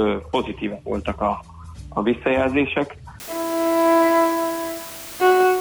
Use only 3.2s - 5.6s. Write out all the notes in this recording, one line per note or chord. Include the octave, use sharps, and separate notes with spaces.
E4
F#4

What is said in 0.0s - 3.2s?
pozitívak voltak a, a visszajelzések.